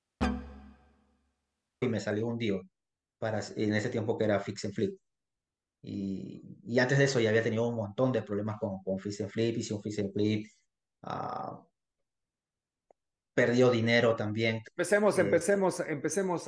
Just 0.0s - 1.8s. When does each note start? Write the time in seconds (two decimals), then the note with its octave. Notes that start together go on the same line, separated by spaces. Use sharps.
0.21 C#2 G#3 A3 B3 D6 G6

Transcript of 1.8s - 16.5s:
y me salió un dio para, en ese tiempo que era Fix and Flip. Y, y antes de eso ya había tenido un montón de problemas con, con Fix and Flip, hice un Fix and Flip, ah, perdió dinero también. Empecemos, eh, empecemos, empecemos